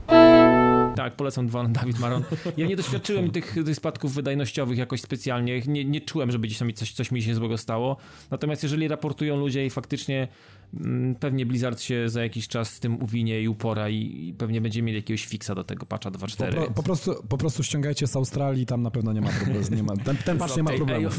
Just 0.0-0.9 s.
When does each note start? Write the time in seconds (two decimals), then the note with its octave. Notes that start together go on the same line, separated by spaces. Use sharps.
0.10 B2 B3 E4 F#4 A4